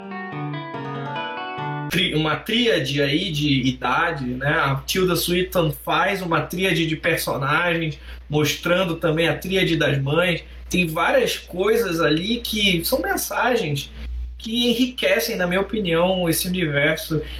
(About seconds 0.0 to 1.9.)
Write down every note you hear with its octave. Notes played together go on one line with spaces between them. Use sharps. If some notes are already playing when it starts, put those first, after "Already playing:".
Already playing: G3 A#3
F#4
D3 B3
E4
C#3 A#3
B3
A#3 C#4
D4
E4 B4
F#4
D3 D4